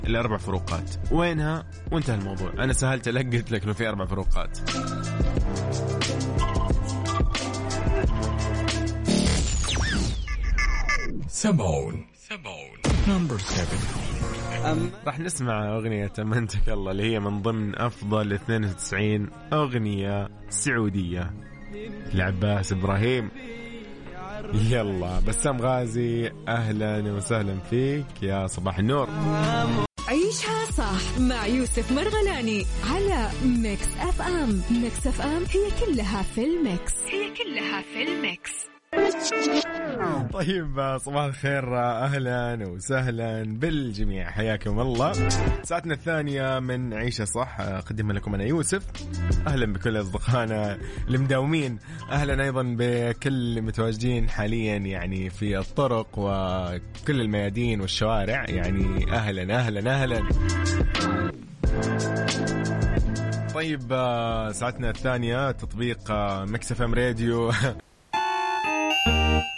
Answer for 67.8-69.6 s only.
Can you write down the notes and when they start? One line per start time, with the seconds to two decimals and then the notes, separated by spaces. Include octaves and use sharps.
68.14 F4 F#4 A5
68.64 D#4 G#4 E7
68.90 G5 F7
69.06 D#2 A#3 D#4 G4